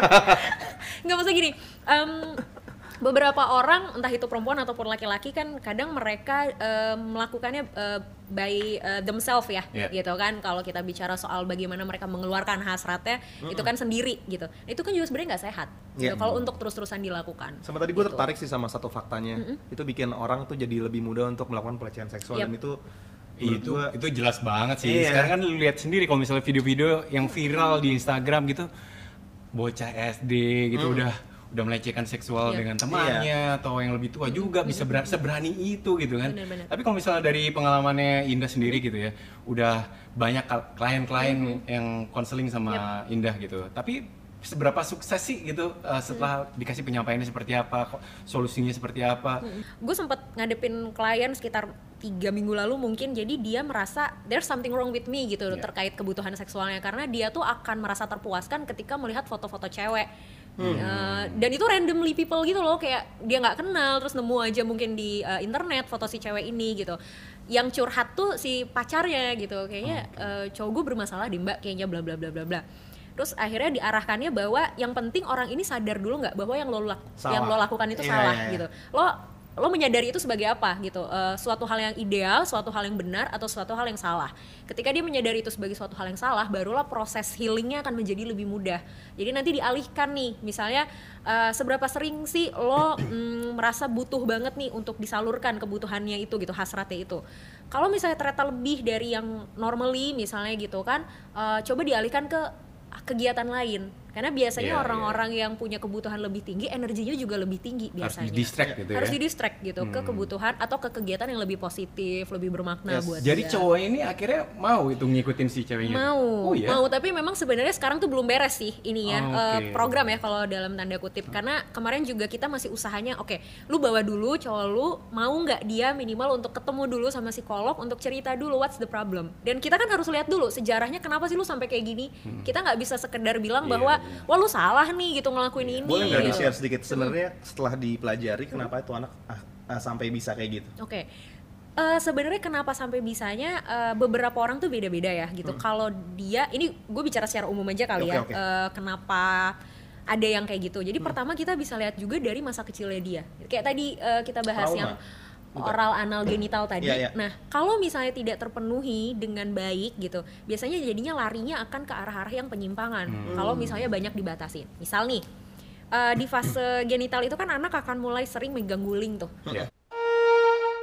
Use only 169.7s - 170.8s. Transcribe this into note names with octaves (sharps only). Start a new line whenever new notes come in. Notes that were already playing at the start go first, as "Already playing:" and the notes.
A#4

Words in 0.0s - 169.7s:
nggak maksudnya gini em, beberapa orang entah itu perempuan ataupun laki-laki kan kadang mereka em, melakukannya eh, by eh, themselves ya Iya. gitu kan kalau kita bicara soal bagaimana mereka mengeluarkan hasratnya itu kan sendiri gitu itu kan juga sebenarnya nggak sehat gitu Iya. kalau untuk terus-terusan dilakukan Sama tadi gue Gitu. tertarik sih sama satu faktanya, itu bikin orang tuh jadi lebih mudah untuk melakukan pelecehan seksual Yap. dan itu menurut itu gua- itu jelas banget sih. Iya. Sekarang kan lu lihat sendiri kalau misalnya video-video yang viral di Instagram gitu bocah SD gitu udah udah melecehkan seksual Iya. dengan temannya atau yang lebih tua juga bisa ber- seberani itu gitu kan. Benar-benar. Tapi kalau misalnya dari pengalamannya Indah sendiri gitu ya, udah banyak klien-klien yang konseling sama Indah gitu. Tapi seberapa sukses sih gitu uh, setelah dikasih penyampaiannya seperti apa, solusinya seperti apa? gue sempat ngadepin klien sekitar tiga minggu lalu mungkin jadi dia merasa there's something wrong with me gitu Iya. terkait kebutuhan seksualnya karena dia tuh akan merasa terpuaskan ketika melihat foto-foto cewek Eh, dan itu randomly people gitu loh kayak dia nggak kenal terus nemu aja mungkin di eh, internet foto si cewek ini gitu. Yang curhat tuh si pacarnya gitu kayaknya eh, cowok gue bermasalah di mbak kayaknya bla bla bla bla bla. Terus akhirnya diarahkannya bahwa yang penting orang ini sadar dulu nggak bahwa yang lo lak- Salah. yang lo lakukan itu Iya, salah iya, iya. gitu. Lo lo menyadari itu sebagai apa gitu. Eh, suatu hal yang ideal suatu hal yang benar atau suatu hal yang salah. Ketika dia menyadari itu sebagai suatu hal yang salah barulah proses healingnya akan menjadi lebih mudah. Jadi nanti dialihkan nih misalnya eh, seberapa sering sih lo mm, merasa butuh banget nih untuk disalurkan kebutuhannya itu gitu hasratnya itu. Kalau misalnya ternyata lebih dari yang normally misalnya gitu kan eh, coba dialihkan ke kegiatan lain karena biasanya Iya, orang-orang yang punya kebutuhan lebih tinggi energinya juga lebih tinggi Harus biasanya di distract gitu harus ya. di distract gitu ke kebutuhan atau ke kegiatan yang lebih positif lebih bermakna Yes. buat Jadi dia. cowok ini akhirnya mau itu ngikutin si ceweknya. mau Oh iya. mau tapi memang sebenarnya sekarang tuh belum beres sih ini ya Oh, eh, oke. program ya kalau dalam tanda kutip karena kemarin juga kita masih usahanya oke lu bawa dulu cowok lu mau nggak dia minimal untuk ketemu dulu sama psikolog untuk cerita dulu what's the problem dan kita kan harus lihat dulu sejarahnya kenapa sih lu sampai kayak gini kita nggak bisa sekedar bilang Iya, bahwa iya. Wah lu salah nih gitu ngelakuin ini Boleh nggak gitu. di-share sedikit sebenarnya setelah dipelajari kenapa itu anak ah, ah, sampai bisa kayak gitu? Oke. Eh, sebenarnya kenapa sampai bisanya eh, beberapa orang tuh beda-beda ya gitu. Kalau dia ini gue bicara secara umum aja kali Oke, ya. oke. Eh, kenapa ada yang kayak gitu. Jadi pertama kita bisa lihat juga dari masa kecilnya dia. Kayak tadi eh, kita bahas Trauma. yang oral anal genital tadi. Iya, iya. Nah, kalau misalnya tidak terpenuhi dengan baik gitu, biasanya jadinya larinya akan ke arah-arah yang penyimpangan. Hmm. Kalau misalnya banyak dibatasin. Misal nih, eh, di fase genital itu kan anak akan mulai sering megang guling tuh, Iya.